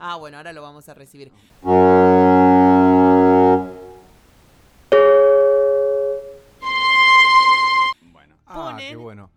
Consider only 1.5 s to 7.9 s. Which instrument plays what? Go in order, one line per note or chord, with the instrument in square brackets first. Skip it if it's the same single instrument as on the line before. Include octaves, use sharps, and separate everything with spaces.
[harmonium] F#2 F#3 C#4
[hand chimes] G#4 C#5
[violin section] C6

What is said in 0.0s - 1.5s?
Ah, bueno, ahora lo vamos a recibir.